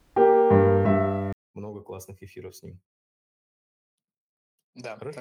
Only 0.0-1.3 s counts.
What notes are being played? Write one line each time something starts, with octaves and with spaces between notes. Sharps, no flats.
A#3 G4
G2
G2 E5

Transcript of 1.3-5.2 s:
много классных эфиров с ним. Да, Хорошо.